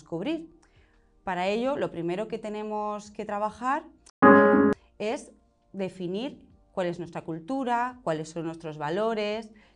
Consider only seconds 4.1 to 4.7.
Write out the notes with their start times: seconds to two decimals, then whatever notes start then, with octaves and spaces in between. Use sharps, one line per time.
4.22 G#3 C#4
4.53 C#4